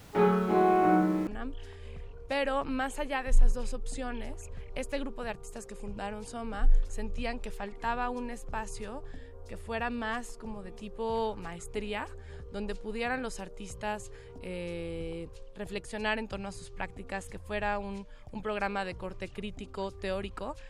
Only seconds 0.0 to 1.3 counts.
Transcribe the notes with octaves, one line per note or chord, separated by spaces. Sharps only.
F#3 A3 G#4
E3 G#3 F#4
D#3 F#3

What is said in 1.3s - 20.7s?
UNAM. Pero más allá de esas dos opciones, este grupo de artistas que fundaron Soma sentían que faltaba un espacio que fuera más como de tipo maestría, donde pudieran los artistas eh, reflexionar en torno a sus prácticas, que fuera un, programa de corte crítico, teórico.